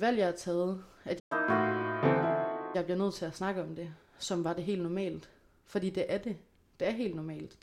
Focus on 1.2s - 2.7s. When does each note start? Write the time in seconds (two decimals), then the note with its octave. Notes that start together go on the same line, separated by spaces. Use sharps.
1.31 A#3 D#4 E4
1.48 A2 F4 F#4 F5
2.03 D3 E3 C4 A4
2.22 E4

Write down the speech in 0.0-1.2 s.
valg, jeg har taget, at